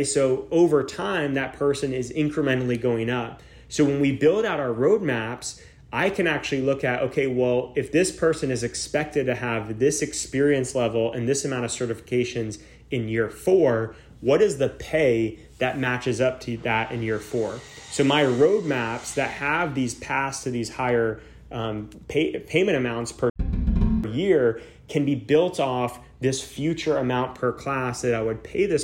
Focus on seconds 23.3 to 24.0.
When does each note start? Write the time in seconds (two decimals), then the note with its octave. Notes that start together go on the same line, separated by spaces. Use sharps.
23.39 C4
23.53 B3
23.67 A3
23.76 G3
23.81 A3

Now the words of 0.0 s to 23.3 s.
So over time that person is incrementally going up. So when we build out our roadmaps I can actually look at, okay, well, if this person is expected to have this experience level and this amount of certifications in year four, what is the pay that matches up to that in year four? So my roadmaps that have these paths to these higher um, pay, payment amounts per